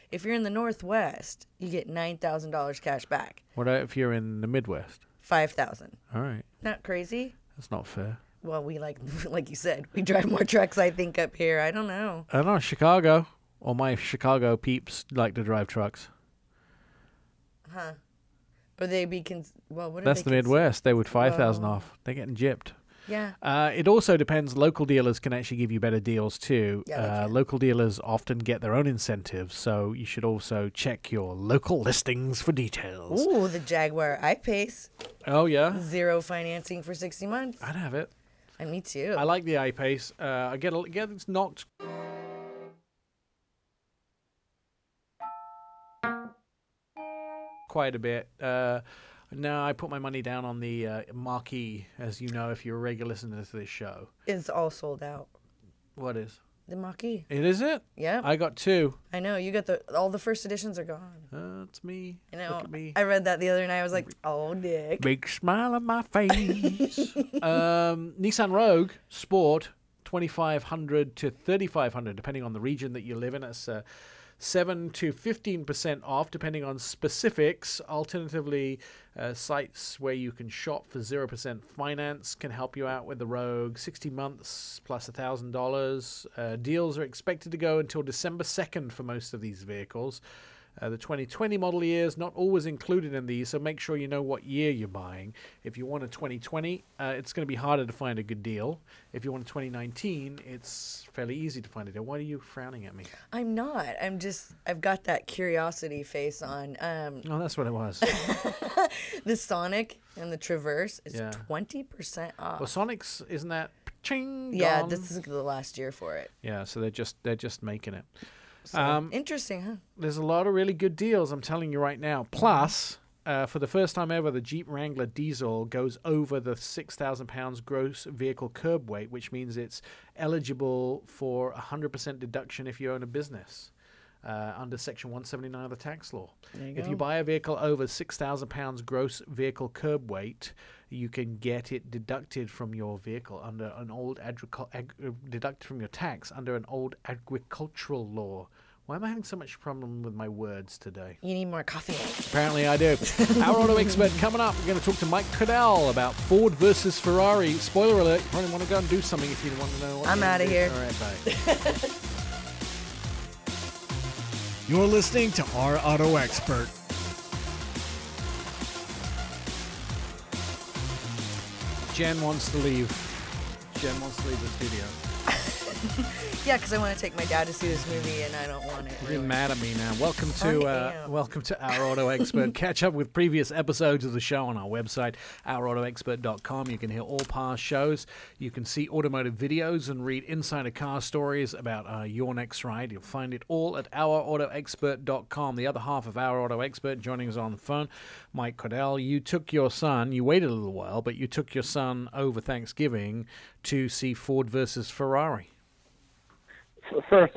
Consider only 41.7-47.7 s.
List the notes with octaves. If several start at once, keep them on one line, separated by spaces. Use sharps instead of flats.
E2 G#2 G4
F5 A5 E6
A#3 F#5
D#4 G#5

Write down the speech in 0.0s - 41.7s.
if you're in the Northwest, you get $9,000 cash back. What if you're in the Midwest? 5000 All right. Not crazy? That's not fair. Well, we like like you said, we drive more trucks I think up here. I don't know. I don't know, Chicago. All my Chicago peeps like to drive trucks. Huh? Or they be cons- well, what are That's they the cons- Midwest. They would 5,000 Oh. off. They're getting gypped. Yeah. Uh, it also depends. Local dealers can actually give you better deals too. Yeah, uh, local dealers often get their own incentives, so you should also check your local listings for details. Ooh, the Jaguar I-Pace. Oh yeah, Zero financing for 60 months. I'd have it. And me too. I like the I-Pace. Uh, I get a, get it's knocked